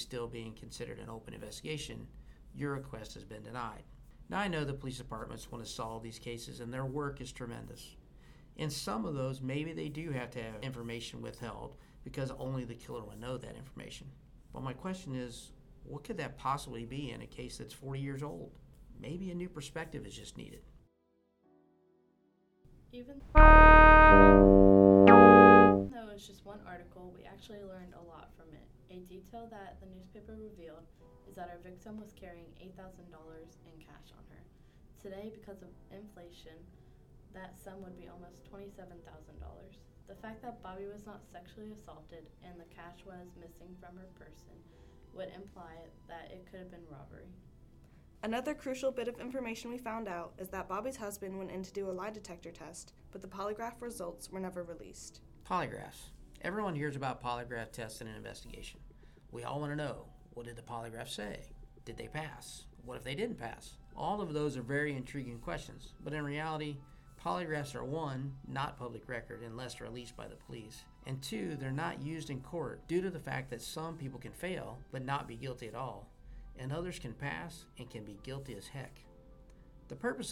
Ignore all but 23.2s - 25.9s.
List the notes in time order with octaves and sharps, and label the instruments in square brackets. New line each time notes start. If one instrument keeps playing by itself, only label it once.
[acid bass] D#1 [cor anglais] D#4
[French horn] G2
[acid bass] A#3 [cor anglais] G#4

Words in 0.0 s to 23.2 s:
still being considered an open investigation, your request has been denied. Now, I know the police departments want to solve these cases, and their work is tremendous. In some of those, maybe they do have to have information withheld because only the killer would know that information. But my question is what could that possibly be in a case that's 40 years old? Maybe a new perspective is just needed. Even